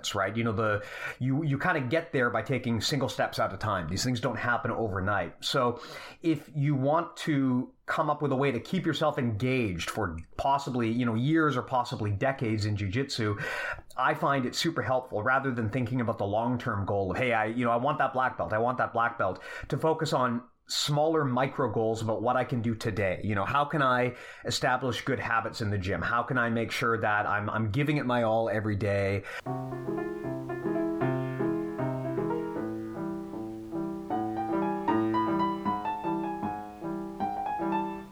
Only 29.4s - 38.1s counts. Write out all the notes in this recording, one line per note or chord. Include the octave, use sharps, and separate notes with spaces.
C3 F#4
F4
E3 G#3
F4
C3 E4
F4
E3 G#3
E4
C3 F4
E3 G#3
C3 D#4
E4
E3 G#3
A#4
A2 B4
E3 G3
A2
E3 G3
A2 F#5
G5
E3 G3
G#5
A2 A#5
B5
E3 G3
B5
G#2 B5
A5
E3 G3 A5
G#5
G#2 G#5
E3 G3
G#2 G5
G5
G#5
E3 G3
A5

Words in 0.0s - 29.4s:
right? You know, the, you, you kind of get there by taking single steps at a time. These things don't happen overnight. So if you want to come up with a way to keep yourself engaged for possibly, you know, years or possibly decades in jujitsu, I find it super helpful rather than thinking about the long-term goal of, hey, I, you know, I want that black belt. I want that black belt to focus on smaller micro goals about what I can do today. You know, how can I establish good habits in the gym? How can I make sure that I'm, I'm giving it my all every day?